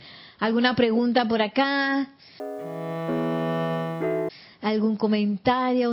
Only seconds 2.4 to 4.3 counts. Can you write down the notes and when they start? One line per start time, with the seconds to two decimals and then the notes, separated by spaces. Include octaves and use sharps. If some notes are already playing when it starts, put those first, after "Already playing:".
Already playing: C#4 G#4 B4 D#5 F#5
2.63 E3
3.08 B3 E4 G#4 C#5
4.00 D#4 F#4 A4 E5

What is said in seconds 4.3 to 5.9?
¿Algún comentario?